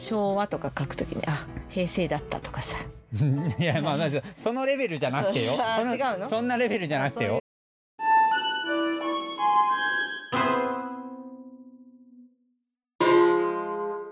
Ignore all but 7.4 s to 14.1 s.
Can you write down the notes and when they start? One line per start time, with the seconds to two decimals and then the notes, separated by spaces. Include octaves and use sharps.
8.01 A5
8.34 F#6
8.64 E4 D5
9.03 C#6
9.39 G#5 C6
9.71 G6 G#6
10.32 B3 C4 E4 G#4 B4 C5
13.00 F3 G#3 F4